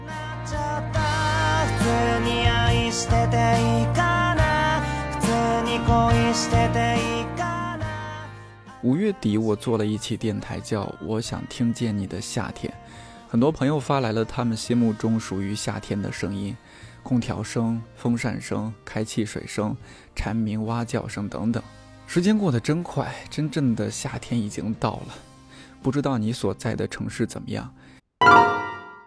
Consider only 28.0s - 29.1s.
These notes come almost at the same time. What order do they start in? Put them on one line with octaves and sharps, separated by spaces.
B5 F6 D6 A#5